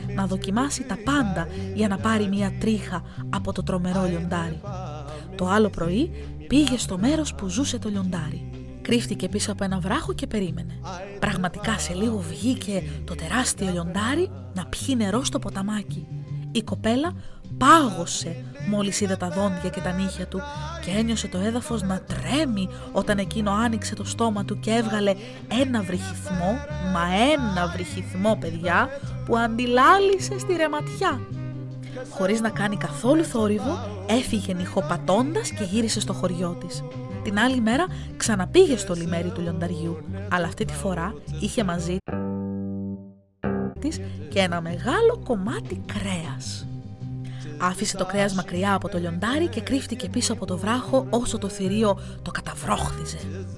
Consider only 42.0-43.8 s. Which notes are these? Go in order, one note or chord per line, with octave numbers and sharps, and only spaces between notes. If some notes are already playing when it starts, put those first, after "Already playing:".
D2 G2
C2 G2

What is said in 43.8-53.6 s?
της και ένα μεγάλο κομμάτι κρέας. Άφησε το κρέας μακριά από το λιοντάρι και κρύφτηκε πίσω από το βράχο όσο το θηρίο το καταβρόχθιζε.